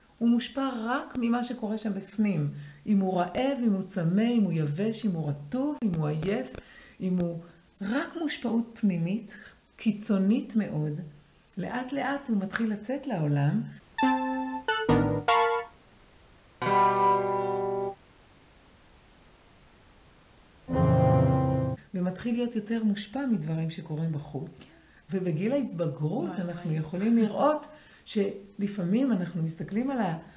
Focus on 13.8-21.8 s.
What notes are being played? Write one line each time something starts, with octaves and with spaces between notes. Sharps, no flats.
C4 A5
A4 F#6
A1 D#3 B3 D4 A#4
A#4 F5 A5 B5 C#6
B2 G3
F2 A#2 C#3 E3 C4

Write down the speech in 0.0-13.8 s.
הוא מושפע רק ממה שקורה שם בפנים. אם הוא רעב, אם הוא צמא, אם הוא יבש, אם הוא רטוב, אם הוא עייף, אם הוא... רק מושפעות פנימית, קיצונית מאוד. לאט לאט הוא מתחיל לצאת לעולם,